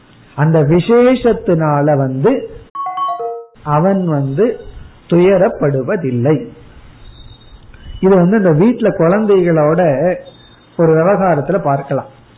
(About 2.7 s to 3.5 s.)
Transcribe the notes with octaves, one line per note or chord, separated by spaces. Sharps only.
C#6
F#5
C#6
F5
A#4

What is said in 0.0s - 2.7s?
அந்த விசேஷத்தினால வந்து